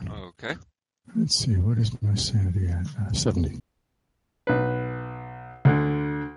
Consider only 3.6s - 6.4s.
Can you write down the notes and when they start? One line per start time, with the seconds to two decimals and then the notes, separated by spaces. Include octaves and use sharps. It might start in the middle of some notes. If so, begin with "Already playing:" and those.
4.47 B1 B4
5.65 D2 D3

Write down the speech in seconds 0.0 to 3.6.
Okay. Let's see. What is my sanity at? Uh, Seventy.